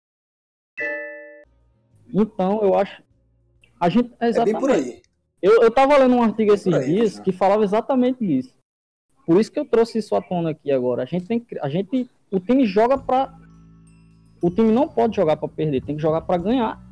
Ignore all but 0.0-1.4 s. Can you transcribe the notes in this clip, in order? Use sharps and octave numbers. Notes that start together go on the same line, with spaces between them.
D#4 A#4 D5 A6 B6 E7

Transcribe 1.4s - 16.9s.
Então, eu acho. A gente. É exatamente. É bem por aí. Eu, eu tava lendo um artigo é esses aí, dias que falava exatamente disso. Por isso que eu trouxe isso à tona aqui agora. A gente tem que. A gente. O time joga para. O time não pode jogar para perder, tem que jogar para ganhar.